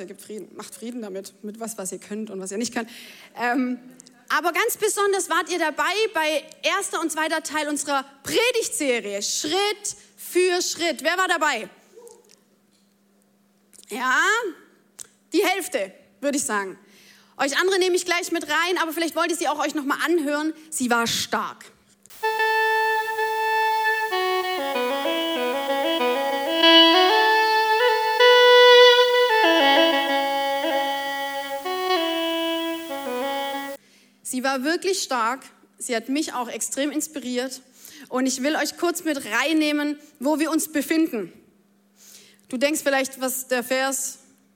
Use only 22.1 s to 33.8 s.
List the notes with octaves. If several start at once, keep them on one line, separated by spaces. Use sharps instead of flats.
A4
A4
A4
F#4
F#4
C#4
B3
C#4
E4
B3
C#4
C#4
E4
B3
C#4
C#4
E4
E4
F#4
A4
B4
A4
B4
B4
A4
E4
C#4
E4
C#4
C#4
E4
C#4
F#4
F#4
E4
C#4
B3
C#4
C#4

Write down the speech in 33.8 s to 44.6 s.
Sie war wirklich stark. Sie hat mich auch extrem inspiriert. Und ich will euch kurz mit reinnehmen, wo wir uns befinden. Du denkst vielleicht, was der Vers